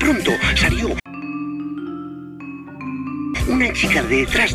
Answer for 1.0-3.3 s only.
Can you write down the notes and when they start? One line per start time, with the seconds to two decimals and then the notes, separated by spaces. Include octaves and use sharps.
1.06 F2 C3 F3 C#4
1.14 D4
1.22 C#4
1.33 D4
1.60 D#4
1.78 F4
1.86 F2 C3 F3 E4
2.40 C#4
2.67 F#2 D3 G3
2.81 C4
2.87 C#4
3.07 D4